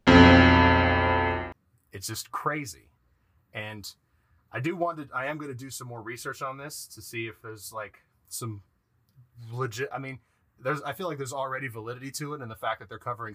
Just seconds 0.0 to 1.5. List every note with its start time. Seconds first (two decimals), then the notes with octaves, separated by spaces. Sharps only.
0.07 B1 F2 C4